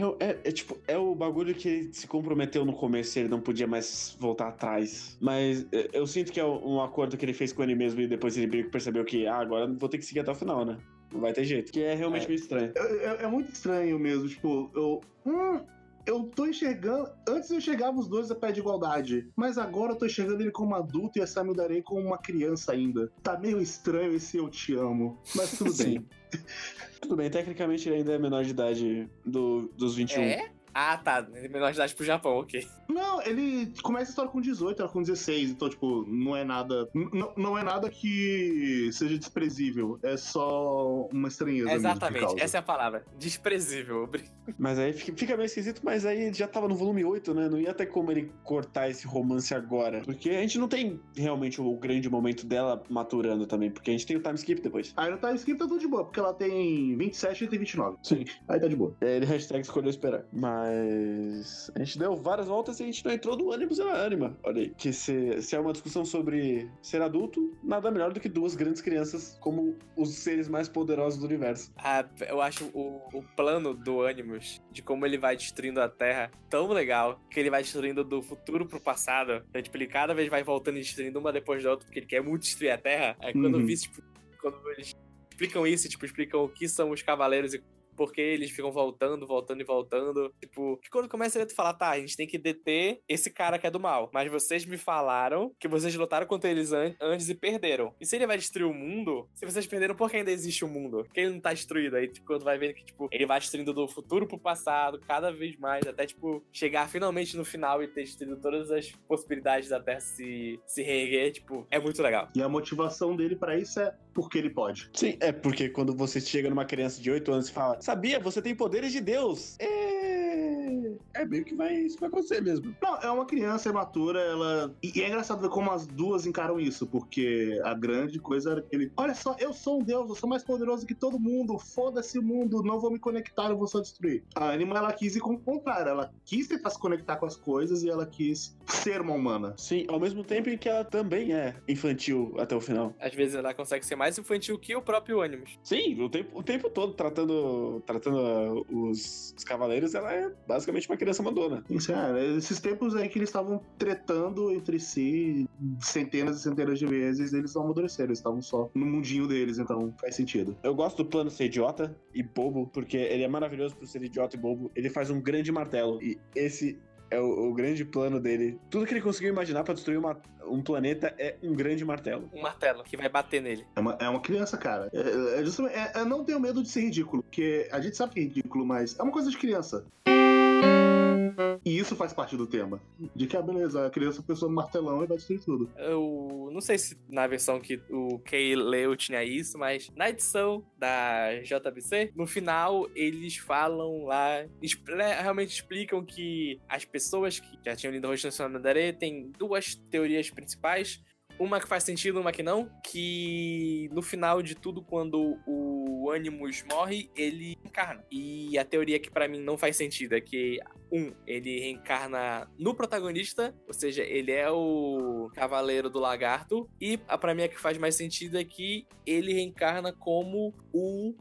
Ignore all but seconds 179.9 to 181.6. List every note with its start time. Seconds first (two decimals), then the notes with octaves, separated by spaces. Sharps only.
180.07 C4 G4
180.62 G3 C#4
181.39 F#3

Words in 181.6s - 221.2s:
E isso faz parte do tema. De que, ah, beleza, a criança pensou no martelão e vai destruir tudo. Eu não sei se na versão que o Kay leu tinha isso, mas na edição da JBC, no final eles falam lá, realmente explicam que as pessoas que já tinham lido Rosto Nacional têm duas teorias principais. Uma que faz sentido, uma que não. Que no final de tudo, quando o Animus morre, ele reencarna. E a teoria que pra mim não faz sentido é que, um, ele reencarna no protagonista, ou seja, ele é o Cavaleiro do Lagarto. E a pra mim a que faz mais sentido é que ele reencarna como o